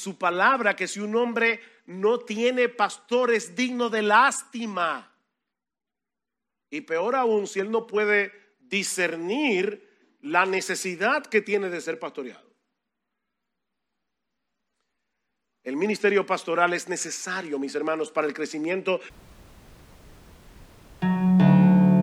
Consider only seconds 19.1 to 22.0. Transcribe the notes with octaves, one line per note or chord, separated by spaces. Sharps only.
F#3
D2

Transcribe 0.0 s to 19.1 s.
su palabra que si un hombre no tiene pastor es digno de lástima. Y peor aún, si él no puede discernir la necesidad que tiene de ser pastoreado. El ministerio pastoral es necesario, mis hermanos, para el crecimiento